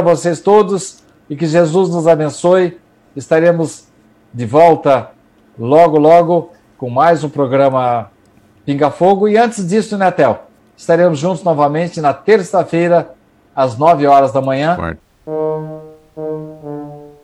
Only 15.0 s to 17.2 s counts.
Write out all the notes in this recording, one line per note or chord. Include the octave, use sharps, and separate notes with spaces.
D#3
D#3
D3